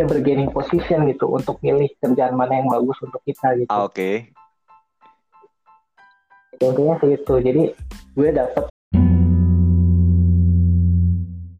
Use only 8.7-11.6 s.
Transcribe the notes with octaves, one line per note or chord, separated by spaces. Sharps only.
F2 F#3 G#3 B3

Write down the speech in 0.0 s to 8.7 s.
bargaining position gitu untuk milih kerjaan mana yang bagus untuk kita gitu. Ah, Oke. Okay. Intinya segitu. Jadi gue dapet